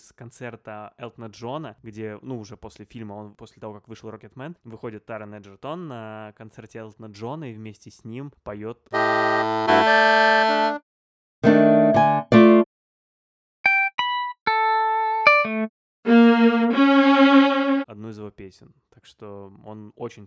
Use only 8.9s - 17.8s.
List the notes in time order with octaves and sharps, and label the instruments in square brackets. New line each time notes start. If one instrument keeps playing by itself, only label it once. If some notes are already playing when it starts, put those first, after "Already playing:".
[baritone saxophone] A2 [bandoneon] G4 D#5
[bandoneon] G2 E4 F#4 [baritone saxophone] A3
[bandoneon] D5 G6
D4
[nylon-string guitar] D#3 A3 D4
D3 G#5
A3 F4 D5
[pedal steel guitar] G5
B5
A4
D5
A3
[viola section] A#3
C#4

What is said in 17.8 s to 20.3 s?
одну из его песен. Так что он очень